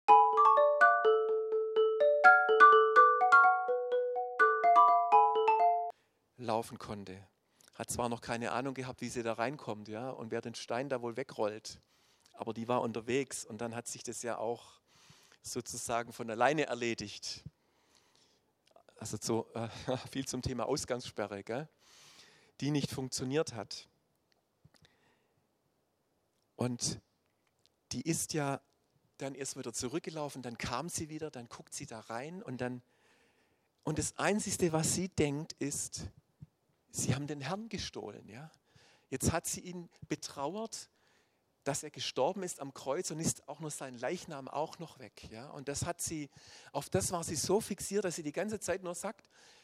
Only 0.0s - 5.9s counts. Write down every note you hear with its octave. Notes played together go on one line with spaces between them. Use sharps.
A4 G#5 B5
A4 D6
A5 C#6
D5
F5 D6 F#6
A4
A4
A4
A4
D5
F#5 F6 G#6
A4
D6 F#6
A4
B4 D6 F#6
F#5
C#6 F6
F#5
B4
B4
F#5
A4 D6 F#6
F5
B5 D6
F5
A4 G#5 B5
A4
A5
F5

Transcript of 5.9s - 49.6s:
laufen konnte. Hat zwar noch keine Ahnung gehabt, wie sie da reinkommt, ja, und wer den Stein da wohl wegrollt. Aber die war unterwegs und dann hat sich das ja auch sozusagen von alleine erledigt. Also so, äh, viel zum Thema Ausgangssperre, gell? die nicht funktioniert hat. Und die ist ja dann erst wieder zurückgelaufen, dann kam sie wieder, dann guckt sie da rein und dann, und das Einzige, was sie denkt, ist, sie haben den Herrn gestohlen. Ja? Jetzt hat sie ihn betrauert, dass er gestorben ist am Kreuz und ist auch nur sein Leichnam auch noch weg. Ja? Und das hat sie, auf das war sie so fixiert, dass sie die ganze Zeit nur sagt,